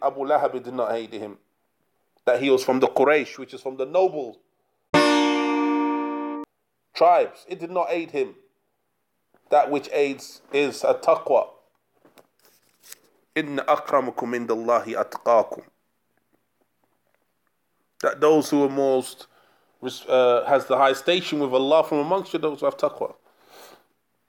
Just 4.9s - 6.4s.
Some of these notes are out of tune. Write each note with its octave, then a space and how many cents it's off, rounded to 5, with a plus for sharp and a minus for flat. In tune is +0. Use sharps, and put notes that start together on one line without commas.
A#3 +0 D4 +0 F#4 -45